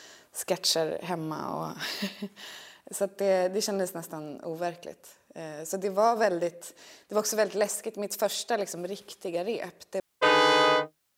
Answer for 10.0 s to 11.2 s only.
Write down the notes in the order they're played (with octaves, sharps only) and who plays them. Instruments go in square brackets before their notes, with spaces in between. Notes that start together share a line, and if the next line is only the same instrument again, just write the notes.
[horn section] D3 D#3 D#4 G#4 B4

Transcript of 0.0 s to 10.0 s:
sketcher hemma. Och så det, det kändes nästan overkligt. Eh, så det var väldigt, det var också väldigt läskigt. Mitt första liksom, riktiga rep, det